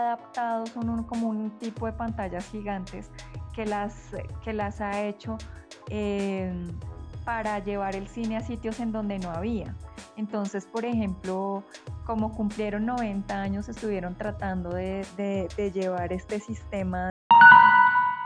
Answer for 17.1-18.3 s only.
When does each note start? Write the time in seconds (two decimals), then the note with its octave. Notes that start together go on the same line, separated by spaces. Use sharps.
17.31 A#5
17.41 F#6
17.52 B5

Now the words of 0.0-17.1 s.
adaptado son como un tipo de pantallas gigantes que las, que las ha hecho eh, para llevar el cine a sitios en donde no había. Entonces, por ejemplo, como cumplieron 90 años, estuvieron tratando de, llevar este sistema